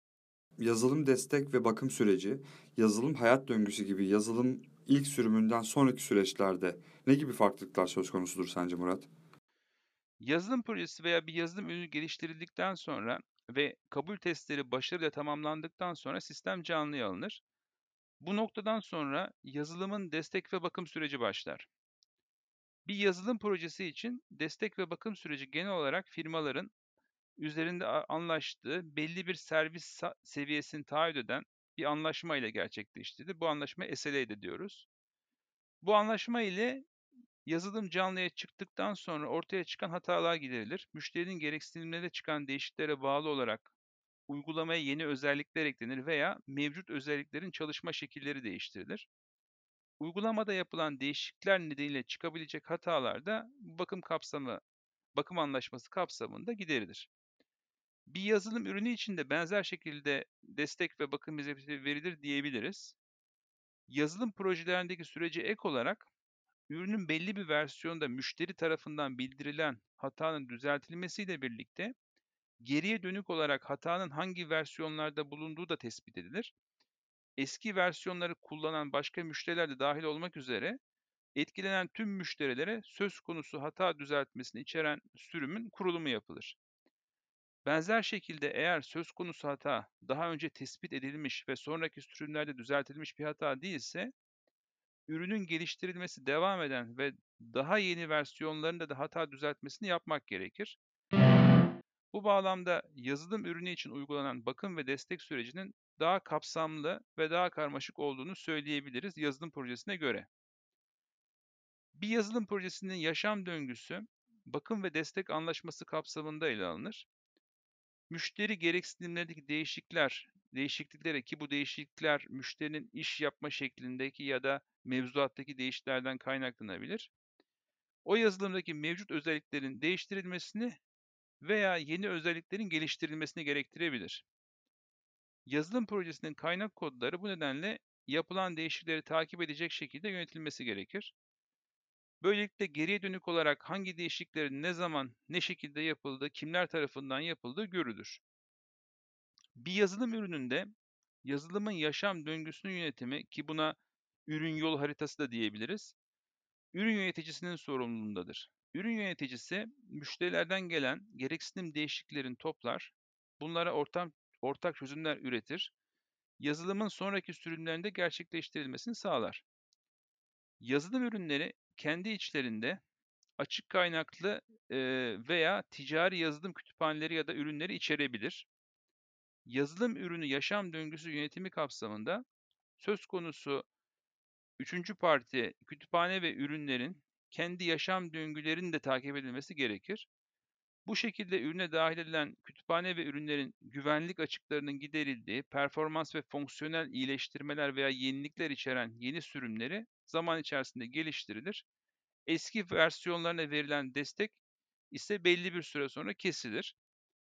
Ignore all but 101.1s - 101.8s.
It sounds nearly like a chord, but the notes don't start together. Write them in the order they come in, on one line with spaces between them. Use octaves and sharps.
G3 C3 C4 B3 F3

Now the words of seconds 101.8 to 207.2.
Bu bağlamda yazılım ürünü için uygulanan bakım ve destek sürecinin daha kapsamlı ve daha karmaşık olduğunu söyleyebiliriz yazılım projesine göre. Bir yazılım projesinin yaşam döngüsü bakım ve destek anlaşması kapsamında ele alınır. Müşteri gereksinimlerindeki değişiklikler, değişikliklere ki bu değişiklikler müşterinin iş yapma şeklindeki ya da mevzuattaki değişikliklerden kaynaklanabilir. O yazılımdaki mevcut özelliklerin değiştirilmesini veya yeni özelliklerin geliştirilmesini gerektirebilir. Yazılım projesinin kaynak kodları bu nedenle yapılan değişiklikleri takip edecek şekilde yönetilmesi gerekir. Böylelikle geriye dönük olarak hangi değişikliklerin ne zaman, ne şekilde yapıldığı, kimler tarafından yapıldığı görülür. Bir yazılım ürününde yazılımın yaşam döngüsünün yönetimi ki buna ürün yol haritası da diyebiliriz. Ürün yöneticisinin sorumluluğundadır. Ürün yöneticisi müşterilerden gelen gereksinim değişikliklerini toplar, bunlara ortam, ortak çözümler üretir, yazılımın sonraki sürümlerinde gerçekleştirilmesini sağlar. Yazılım ürünleri kendi içlerinde açık kaynaklı veya ticari yazılım kütüphaneleri ya da ürünleri içerebilir. Yazılım ürünü yaşam döngüsü yönetimi kapsamında söz konusu üçüncü parti kütüphane ve ürünlerin kendi yaşam döngülerinin de takip edilmesi gerekir. Bu şekilde ürüne dahil edilen kütüphane ve ürünlerin güvenlik açıklarının giderildiği, performans ve fonksiyonel iyileştirmeler veya yenilikler içeren yeni sürümleri zaman içerisinde geliştirilir. Eski versiyonlarına verilen destek ise belli bir süre sonra kesilir.